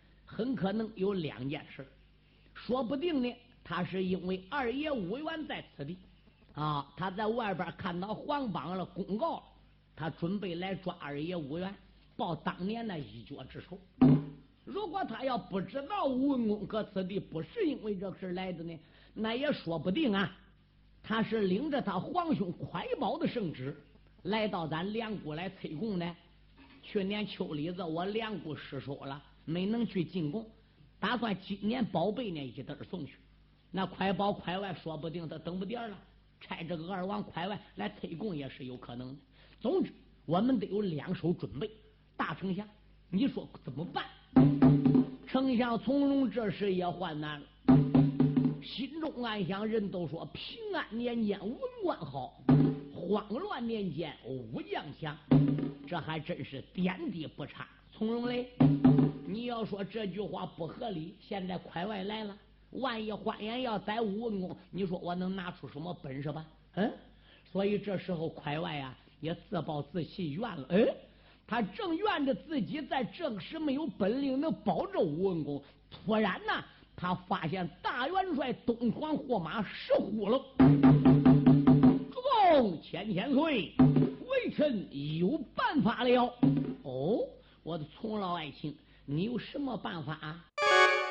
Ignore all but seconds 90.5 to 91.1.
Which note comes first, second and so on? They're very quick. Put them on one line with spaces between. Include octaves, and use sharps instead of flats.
D5 G#4 C#5 F#4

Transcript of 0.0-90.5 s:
很可能有两件事，说不定呢，他是因为二爷武元在此地啊，他在外边看到黄榜了，公告，他准备来抓二爷武元，报当年的一脚之仇。如果他要不知道吴文公搁此地，不是因为这事来的呢，那也说不定啊。他是领着他皇兄快宝的圣旨来到咱梁国来催贡呢。去年秋里子我梁国失守了，没能去进贡，打算今年宝贝呢一点送去。那快宝快外说不定他等不点了，差这个二王快外来催贡也是有可能的。总之，我们得有两手准备。大丞相，你说怎么办？丞相从容这时也患难了，心中暗想：人都说平安年间文官好，慌乱年间武将强，这还真是点滴不差。从容嘞，你要说这句话不合理，现在快外来了，万一欢颜要逮武文公，你说我能拿出什么本事吧？嗯，所以这时候快外呀也自暴自弃，怨了。哎。他正怨着自己在这个时没有本领能保着吴文公，突然呢，他发现大元帅东皇霍马石虎了。主公千千岁，微臣有办法了。哦，我的从老爱卿，你有什么办法啊？